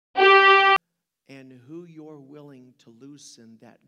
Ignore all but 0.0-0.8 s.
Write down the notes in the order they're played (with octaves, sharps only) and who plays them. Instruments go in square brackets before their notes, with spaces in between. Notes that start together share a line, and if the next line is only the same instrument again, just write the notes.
[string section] G4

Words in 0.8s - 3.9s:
and who you're willing to loosen that